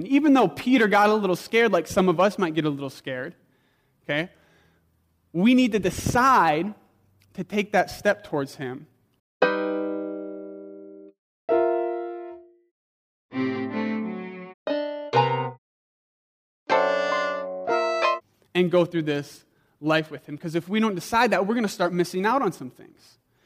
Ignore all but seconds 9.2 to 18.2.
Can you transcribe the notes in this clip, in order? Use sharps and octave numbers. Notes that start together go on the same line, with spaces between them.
G3 D#4 B4
F4 A#4 E5
A2 C3 C4 G4
A3 C4 D4
F#3
D4 D#5
C3 B3 A#4 B4 G#5 A#5
F#2 F#3 D4 A4 C5 G5
D#5 C6
F4 A#4 E5 F5
D5 D#5 C6